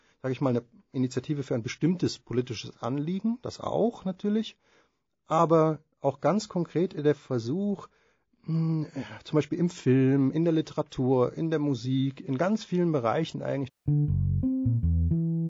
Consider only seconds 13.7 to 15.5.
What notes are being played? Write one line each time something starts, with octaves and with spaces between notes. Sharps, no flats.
D3
F#1
C4
A#2
E2
E3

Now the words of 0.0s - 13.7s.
sage ich mal, eine Initiative für ein bestimmtes politisches Anliegen, das auch natürlich, aber auch ganz konkret der Versuch, hm, zum Beispiel im Film, in der Literatur, in der Musik, in ganz vielen Bereichen eigentlich